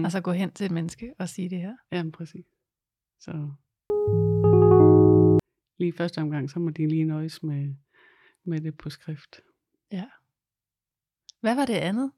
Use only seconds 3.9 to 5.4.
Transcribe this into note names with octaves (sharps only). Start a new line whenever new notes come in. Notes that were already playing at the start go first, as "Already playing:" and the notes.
Already playing: G#4
G#2
E3
G#2 E3 G#4
F#4
G#4
F#4
G#2 E3 D#4
E3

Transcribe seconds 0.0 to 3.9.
Altså gå hen til et menneske og sige det her. Ja, præcis. Så